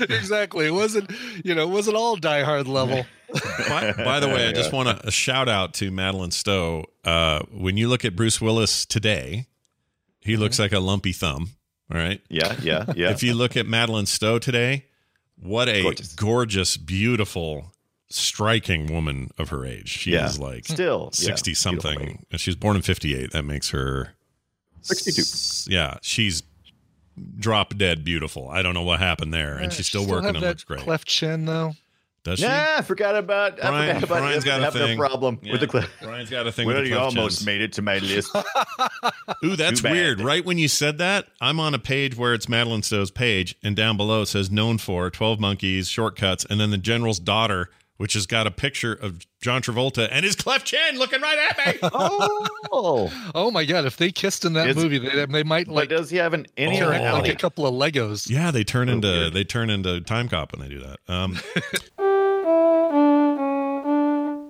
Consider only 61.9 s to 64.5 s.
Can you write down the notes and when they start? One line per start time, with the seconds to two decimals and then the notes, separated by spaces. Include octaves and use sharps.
62.00 G4
62.46 E4
62.93 D4
63.39 C#4
63.85 D4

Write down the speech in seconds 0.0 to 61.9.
exactly. It wasn't, you know, it wasn't all Die Hard level. by, by the way, I just want to a shout out to Madeleine Stowe. Uh, when you look at Bruce Willis today, he looks like a lumpy thumb. All right. Yeah, yeah, yeah. If you look at Madeleine Stowe today, what a Gorgeous. gorgeous, beautiful, striking woman of her age. She Yeah. is like Still 60 beautiful lady. something. And She's born in 58. That makes her 62. s- Yeah, she's drop dead beautiful. I don't know what happened there. And she's still, working and that looks great. Cleft chin though. Does she? Nah, I forgot about. I Brian- forgot about Brian's got a having thing. problem Yeah. with the clip. Brian's got a thing Well, with the you almost chins. made it to my list. Ooh, that's weird. Right when you said that, I'm on a page where it's Madeleine Stowe's page, and down below it says known for 12 Monkeys, Short Cuts, and then the general's daughter, which has got a picture of John Travolta and his cleft chin looking right at me. oh, Oh my god! If they kissed in that It's- movie, they, they might like does he have an any Oh, or turn like a couple of Legos. yeah, they turn into weird. they turn into Timecop when they do that. Um,